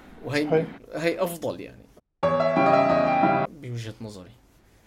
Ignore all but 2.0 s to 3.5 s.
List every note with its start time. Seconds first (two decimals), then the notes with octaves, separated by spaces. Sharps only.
2.23 E2 C#5
2.40 E5
2.56 C#3 G3 C#4 E4 G5
2.66 D#5
2.73 E5
2.89 E2 D#5
3.07 G5
3.23 C#3 G3 C#4 E4 E5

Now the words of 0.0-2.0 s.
وهي هي أفضل يعني